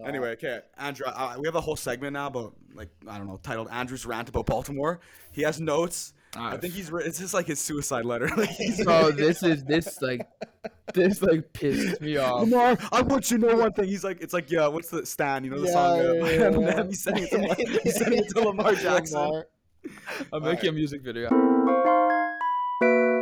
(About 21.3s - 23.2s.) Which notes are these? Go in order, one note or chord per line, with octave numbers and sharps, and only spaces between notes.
B3 C4 E4 A4 A#4 C5
C5 F5 C#6
D#4 F5 C6
G#6
B5
A#3 F#4 B4 E5 B6 D7